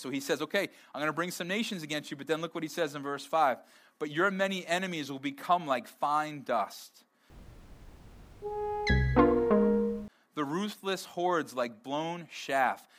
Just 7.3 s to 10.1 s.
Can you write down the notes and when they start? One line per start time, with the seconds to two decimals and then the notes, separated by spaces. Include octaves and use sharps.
8.44 G#4
8.87 C2 G#6 B6
9.16 B3 D4 F4 A#4
9.51 G#3